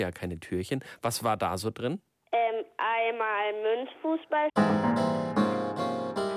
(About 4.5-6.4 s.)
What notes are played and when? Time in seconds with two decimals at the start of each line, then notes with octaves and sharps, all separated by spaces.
4.56 G#2 E3 G3 C4 E4
4.70 G#2
4.84 A#2
4.96 E3 G3 C4 E4
5.36 G#2 C3 F3 A#3 C#4
5.76 C3 F3 A#3 C#4
6.16 G3 G#3 E4 A#4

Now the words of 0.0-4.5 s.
ja keine Türchen. Was war da so drin? Ähm, einmal Münzfußball